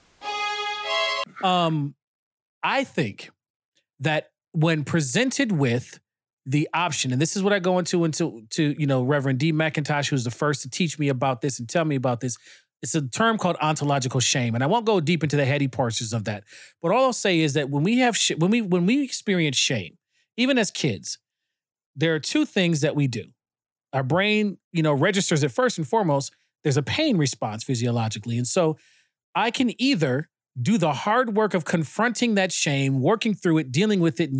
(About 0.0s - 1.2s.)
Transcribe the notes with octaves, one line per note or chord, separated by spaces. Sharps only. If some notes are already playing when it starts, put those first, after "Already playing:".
G#4
C#5 E5 C6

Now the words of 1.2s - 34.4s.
Um, I think that when presented with the option, and this is what I go into into to you know Reverend D. McIntosh, who's the first to teach me about this and tell me about this. It's a term called ontological shame, and I won't go deep into the heady parts of that. But all I'll say is that when we have sh- when we when we experience shame, even as kids, there are two things that we do. Our brain, you know, registers it first and foremost. There's a pain response physiologically, and so I can either do the hard work of confronting that shame, working through it, dealing with it, and